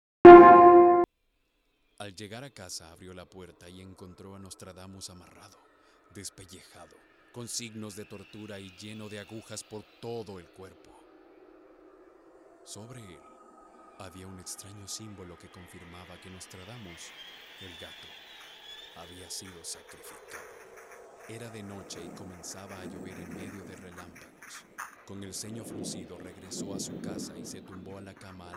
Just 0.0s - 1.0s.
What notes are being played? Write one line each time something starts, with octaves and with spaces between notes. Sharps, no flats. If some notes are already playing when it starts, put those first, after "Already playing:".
F4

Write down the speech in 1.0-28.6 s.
Al llegar a casa abrió la puerta y encontró a Nostradamus amarrado, despellejado, con signos de tortura y lleno de agujas por todo el cuerpo. Sobre él había un extraño símbolo que confirmaba que Nostradamus, el gato, había sido sacrificado. Era de noche y comenzaba a llover en medio de relámpagos. Con el ceño fruncido regresó a su casa y se tumbó a la cama a